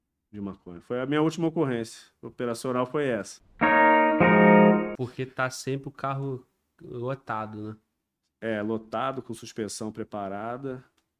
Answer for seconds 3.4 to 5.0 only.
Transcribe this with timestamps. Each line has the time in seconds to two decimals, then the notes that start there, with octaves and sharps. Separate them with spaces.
3.61 A#3 D#4 A#4 C#5
4.20 F3 G#3 D#4 F#4 A#4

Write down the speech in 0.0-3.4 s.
de maconha. Foi a minha última ocorrência operacional, foi essa.